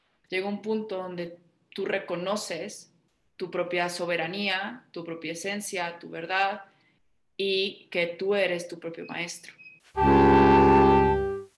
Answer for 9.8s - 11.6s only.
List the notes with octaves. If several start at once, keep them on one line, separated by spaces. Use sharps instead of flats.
C#2 G2 G4 A5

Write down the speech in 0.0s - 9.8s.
llega un punto donde tú reconoces tu propia soberanía, tu propia esencia, tu verdad y que tú eres tu propio maestro.